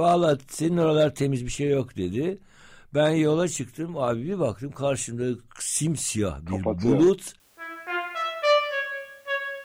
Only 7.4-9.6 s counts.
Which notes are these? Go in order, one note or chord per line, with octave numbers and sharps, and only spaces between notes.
E4
F4
E5
D5
C#5
C#5